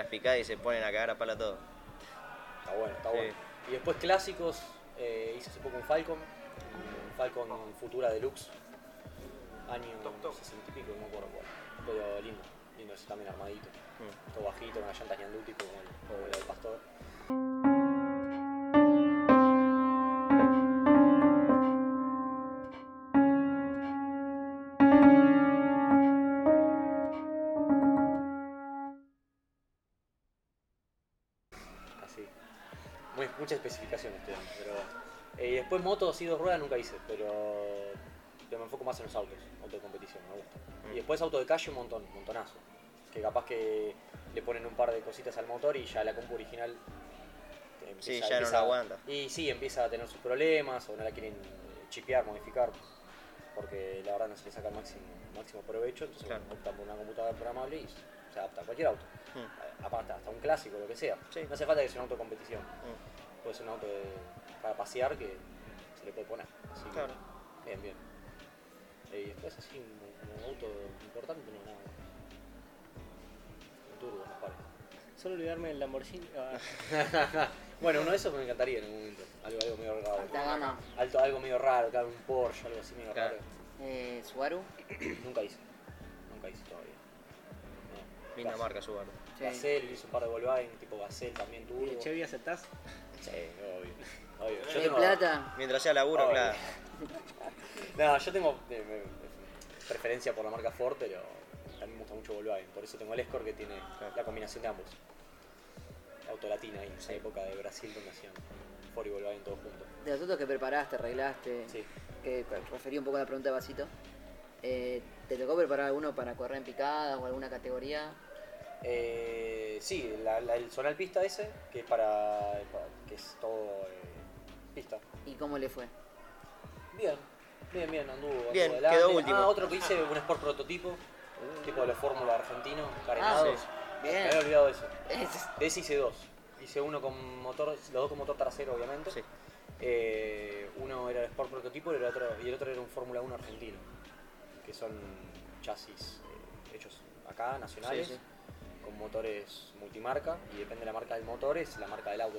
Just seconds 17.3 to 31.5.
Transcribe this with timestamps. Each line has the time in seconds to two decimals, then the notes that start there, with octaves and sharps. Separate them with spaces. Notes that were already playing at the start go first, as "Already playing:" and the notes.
Already playing: C4
17.64 C#4
18.74 D4
19.29 C4
20.30 C#4
20.39 C4
20.86 D4
20.95 C#4
21.22 D4
21.49 C4
23.14 C#4
24.80 C#4
24.92 D4
25.02 C#4
25.91 C#4
26.46 D#4
27.56 D4
27.69 C#4
27.82 C#4
27.97 C#4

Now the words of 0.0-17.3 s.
las picadas y se ponen a cagar a palo todo. Está bueno, está Sí. bueno. Y después clásicos, eh, hice hace poco un Falcon, un Falcon Futura Deluxe, año Top, top. 60 y pico, no me acuerdo cuál. Pero lindo, lindo ese también armadito. Mm. Todo bajito, con la llanta ñanduti como, el- como del pastor.